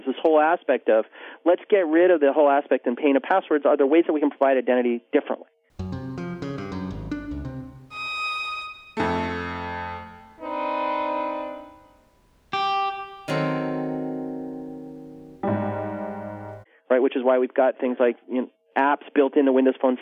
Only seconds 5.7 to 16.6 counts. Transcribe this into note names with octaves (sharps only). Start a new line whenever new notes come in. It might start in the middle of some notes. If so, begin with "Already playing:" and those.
F#2
C3
F3
C#3
G2
F#2
G#1
D4
C#2
C3
D#6
F2 A3
C4 D4 D#4 B4
G4
D#3 F#3 C4 A4
G#2 G3